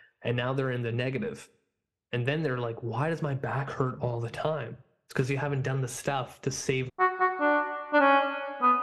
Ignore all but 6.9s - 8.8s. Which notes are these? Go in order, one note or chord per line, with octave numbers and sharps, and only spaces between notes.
F#4
F#4
D4
D4
C#4
B3